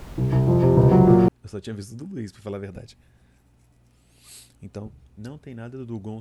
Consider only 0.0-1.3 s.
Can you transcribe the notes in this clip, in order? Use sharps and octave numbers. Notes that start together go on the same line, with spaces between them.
C2
C2
F2
C3
C#2
F#3
A#2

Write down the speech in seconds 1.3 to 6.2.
Eu só tinha visto do Luiz, pra falar a verdade. Então, não tem nada do Gon